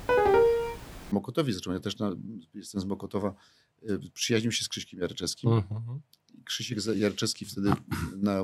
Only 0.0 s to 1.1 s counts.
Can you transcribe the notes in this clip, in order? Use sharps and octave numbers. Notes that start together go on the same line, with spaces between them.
B4
G#4
G4
A#4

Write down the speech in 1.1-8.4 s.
Mokotowie, zresztą ja też na, jestem z Mokotowa, y, przyjaźnił się z Krzyśkiem Jarczewskim. Mhm. Krzysiek Jarczewski wtedy na,